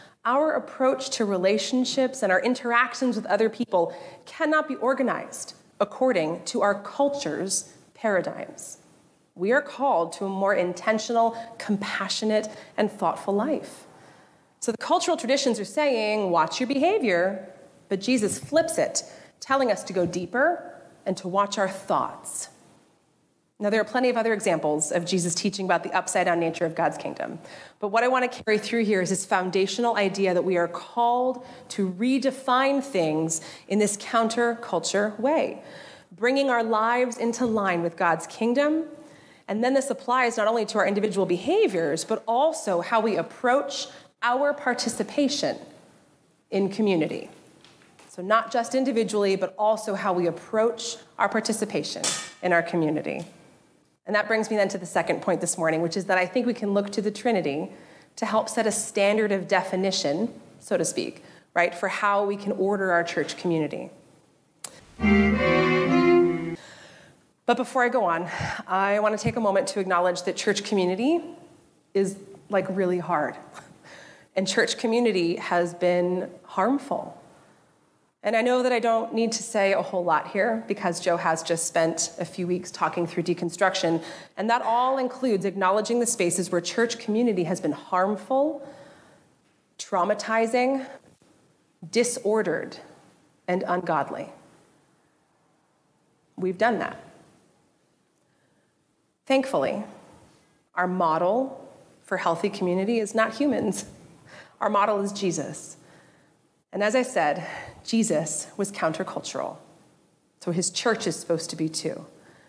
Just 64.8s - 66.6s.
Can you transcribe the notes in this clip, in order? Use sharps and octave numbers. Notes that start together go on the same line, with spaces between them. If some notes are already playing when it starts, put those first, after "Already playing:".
D#2 G#3 A3 G4 F5
E3 B3 F#4 C5 D5
E3 F3 C4 F4
E3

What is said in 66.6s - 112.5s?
But before I go on, I want to take a moment to acknowledge that church community is like really hard. and church community has been harmful. And I know that I don't need to say a whole lot here because Joe has just spent a few weeks talking through deconstruction, and that all includes acknowledging the spaces where church community has been harmful, traumatizing, disordered, and ungodly. We've done that. Thankfully, our model for healthy community is not humans. Our model is Jesus. And as I said, Jesus was countercultural. So his church is supposed to be too.